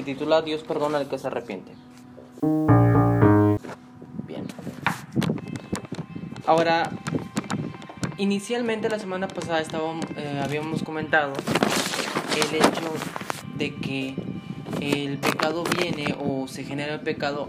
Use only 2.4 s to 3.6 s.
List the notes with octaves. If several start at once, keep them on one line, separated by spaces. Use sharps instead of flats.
D#3
A#1
A#1
G#2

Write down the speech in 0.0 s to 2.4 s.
titula Dios perdona al que se arrepiente.